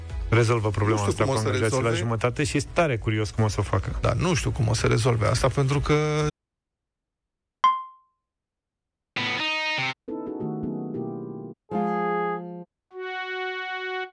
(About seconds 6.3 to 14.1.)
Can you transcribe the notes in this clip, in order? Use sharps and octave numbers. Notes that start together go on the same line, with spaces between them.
C6
A2 B3
D#4
C3
B3 C#4 D#4 E4 A4 B4
C#4 D#4 F#4 G#4 A4
D#3 A3 F#4 G4
F#3 A#3 B3 C#4 D#4 G#4
B2 A#3 E4 F4 G4 A#4
F3 G#3 F4 G#4
F#4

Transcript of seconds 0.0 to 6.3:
rezolvă problema asta cu angajații la jumătate și este tare curios cum o să o facă. Da, nu știu cum o să rezolve asta, pentru că